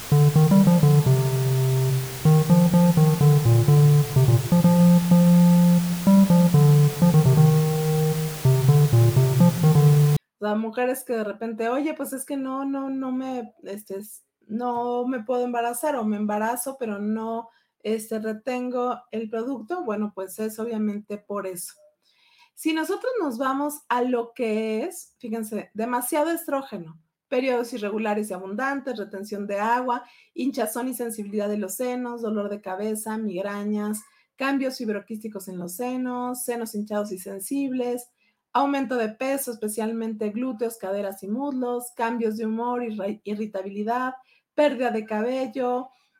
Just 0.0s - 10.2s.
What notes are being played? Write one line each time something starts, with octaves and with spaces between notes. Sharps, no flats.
D3
D#3
G3
F3
D3
C3
D#3
F3
F3
D#3
D3
A#2
D3
C3
A#2
F3
F3
F3
G3
F3
D3
F3
D#3
C3
D#3
C3
D3
A#2
C3
F3
D#3
D3